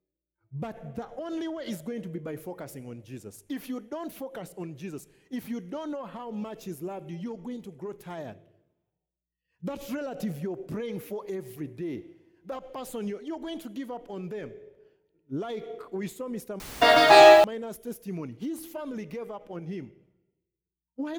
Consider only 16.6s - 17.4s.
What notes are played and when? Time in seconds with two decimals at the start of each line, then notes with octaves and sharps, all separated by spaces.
16.82 G#2 A#3 D#4 F5
16.96 D#4 D#5
17.10 E4 G4 G#5